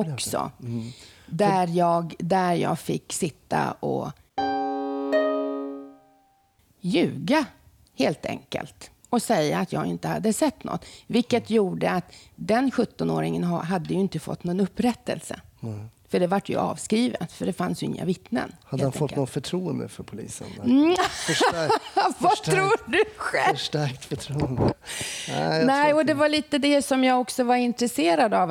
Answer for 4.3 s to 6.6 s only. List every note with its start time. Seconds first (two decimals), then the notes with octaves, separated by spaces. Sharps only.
4.38 C#3 G5
5.12 D#5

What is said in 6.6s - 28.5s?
ljuga helt enkelt och säga att jag inte hade sett något. Vilket gjorde att den 17-åringen ha- hade ju inte fått någon upprättelse. För det vart ju avskrivet, för det fanns ju inga vittnen. hade han fått enkelt. någon förtroende för polisen? Förstärkt, Vad förstärkt- tror du själv? Förstärkt förtroende. Nej, Nej, och det var lite det som jag också var intresserad av.